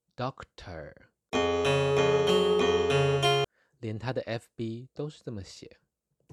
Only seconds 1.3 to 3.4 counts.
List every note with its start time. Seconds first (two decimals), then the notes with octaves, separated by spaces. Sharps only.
1.33 F2 G#4
1.65 C#3
1.97 F2
2.27 F#3
2.60 F2
2.90 C#3
3.22 F4 G#4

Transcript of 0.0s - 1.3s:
Doctor，